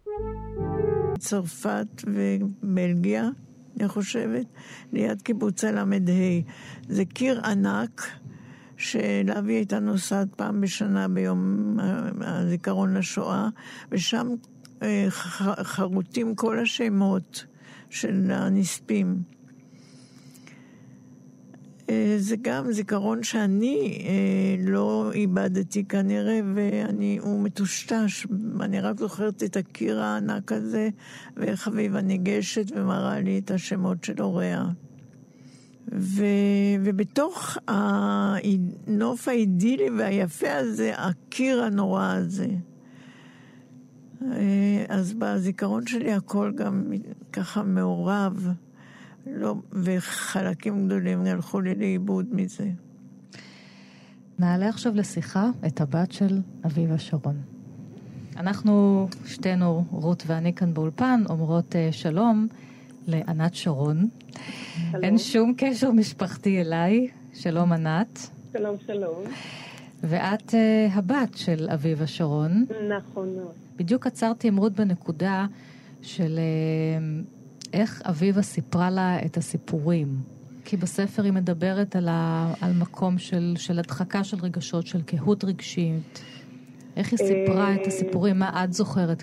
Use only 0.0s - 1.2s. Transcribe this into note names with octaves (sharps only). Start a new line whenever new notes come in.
G#4
G#1 A4
F#2 C#3 E3 G4
A4
G#4
G4
F#4